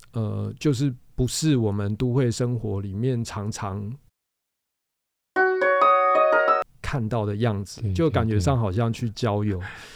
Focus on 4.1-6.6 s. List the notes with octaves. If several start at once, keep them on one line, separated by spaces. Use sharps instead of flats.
F#4
C#5
D#6
D#5
A#4
E6